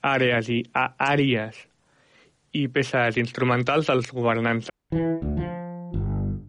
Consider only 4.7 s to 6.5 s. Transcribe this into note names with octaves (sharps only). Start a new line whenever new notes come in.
E3
D2
F3
G1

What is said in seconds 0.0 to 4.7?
àrees i a àries i peces instrumentals als governants